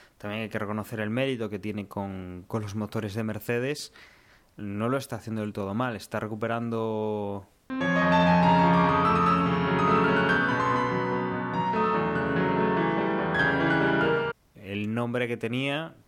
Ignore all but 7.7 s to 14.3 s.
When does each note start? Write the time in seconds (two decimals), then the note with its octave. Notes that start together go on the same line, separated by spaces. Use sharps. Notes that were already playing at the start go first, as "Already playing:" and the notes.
Already playing: C4
7.80 F3 C#5
7.96 D#5
8.01 F2
8.12 A5
8.22 F2 G#5
8.42 C#3 A#5
8.58 F3 C#6
8.74 D6
8.84 F2 D#6
9.05 A3 E6
9.15 D#6
9.26 C#4 E6
9.46 C#3
9.67 F#3
9.79 D#6
9.88 A3 E6
10.04 C#4 F6
10.16 F#6
10.29 B3 G6
10.48 B2 B5
10.60 C6
10.70 B2
10.76 B5
10.91 F#3
11.12 B3
11.32 B2
11.53 F#3 A#5
11.73 A3 D#6
11.84 E6
11.94 E2
12.15 C#3 F#6
12.36 F#3
12.57 A3
12.76 E3
12.97 G3
13.19 E2
13.34 G#6
13.39 C#3 G6
13.60 E3
13.70 F#6
13.81 G3
14.01 A#3 F6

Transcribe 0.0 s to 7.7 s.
también hay que reconocer el mérito que tiene con, con los motores de Mercedes. No lo está haciendo del todo mal, está recuperando